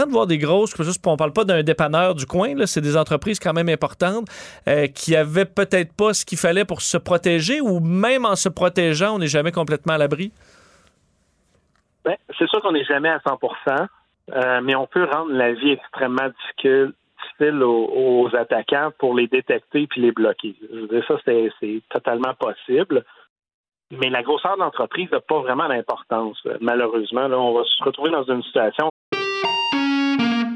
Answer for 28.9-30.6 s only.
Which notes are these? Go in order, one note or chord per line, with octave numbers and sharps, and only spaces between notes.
G4
A#5
C#4
A#3